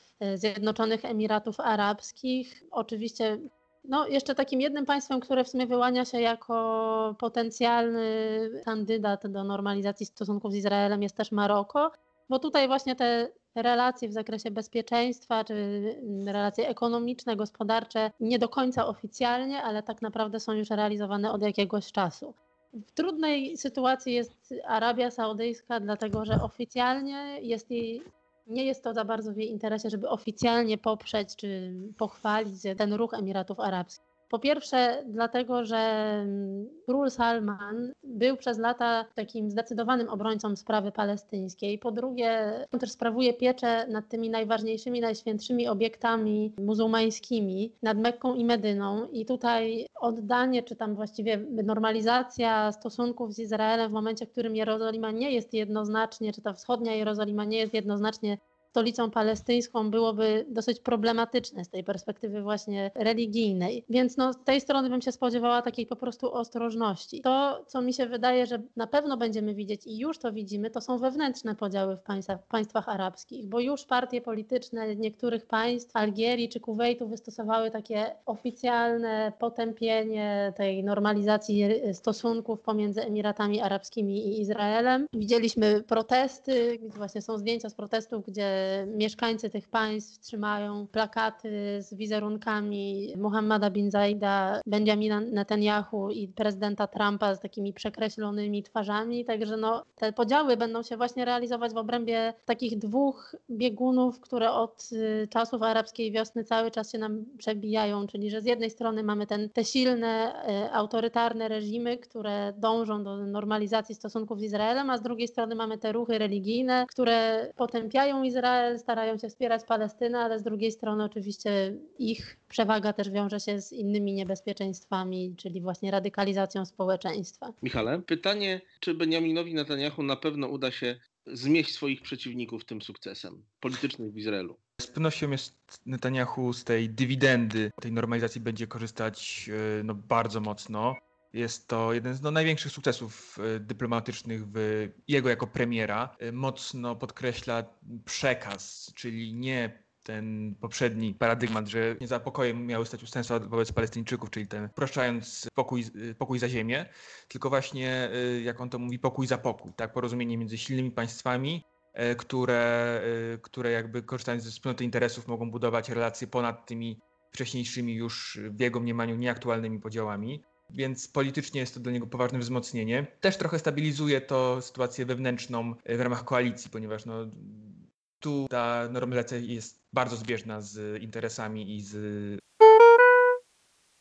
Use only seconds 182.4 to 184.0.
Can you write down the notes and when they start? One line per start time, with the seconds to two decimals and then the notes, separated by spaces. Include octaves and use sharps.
182.61 A4
182.79 A#4
182.98 B4